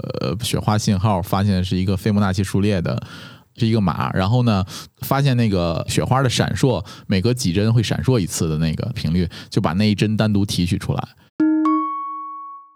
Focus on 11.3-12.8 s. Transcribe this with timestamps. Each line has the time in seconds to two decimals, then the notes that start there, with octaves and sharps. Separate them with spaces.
11.40 D#4
11.65 C#6